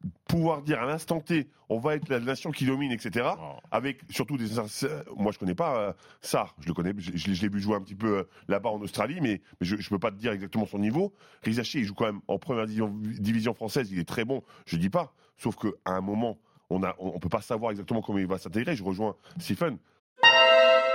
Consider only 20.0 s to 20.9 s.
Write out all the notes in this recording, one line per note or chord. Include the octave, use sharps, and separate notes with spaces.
C5 E5 A#5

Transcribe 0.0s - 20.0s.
pouvoir dire à l'instant T, on va être la nation qui domine, etc. Avec surtout des. Moi, je connais pas euh, Sarr. Je le connais. Je, je l'ai- je l'ai vu jouer un petit peu euh, là-bas en Australie, mais, mais je, je peux pas te dire exactement son niveau. Rizaché, il joue quand même en première division, division française. Il est très bon. Je dis pas. Sauf que à un moment, on on peut pas savoir exactement comment il va s'intégrer. Je rejoins Stephen.